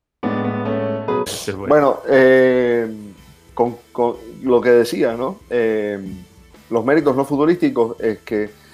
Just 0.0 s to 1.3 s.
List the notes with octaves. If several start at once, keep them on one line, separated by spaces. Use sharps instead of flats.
A2 G#3 B3 D4
B3
A3 C#4
B2 F#3 G#4 B4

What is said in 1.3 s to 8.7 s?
se fue. Bueno, con, lo que decía, ¿no? Eh, los méritos no futbolísticos es que